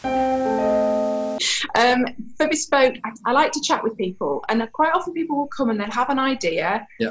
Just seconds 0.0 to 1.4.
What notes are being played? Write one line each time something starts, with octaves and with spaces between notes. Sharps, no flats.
C4 G5
G5
A3
D#5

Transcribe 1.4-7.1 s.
um, for bespoke, I, I like to chat with people, and quite often people will come and they'll have an idea, Yeah.